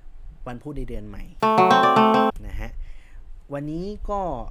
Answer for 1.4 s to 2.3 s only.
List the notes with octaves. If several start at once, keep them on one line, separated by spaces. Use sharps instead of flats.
A3
F#3
C4
D5
A3
C4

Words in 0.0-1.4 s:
วันพุธในเดือนใหม่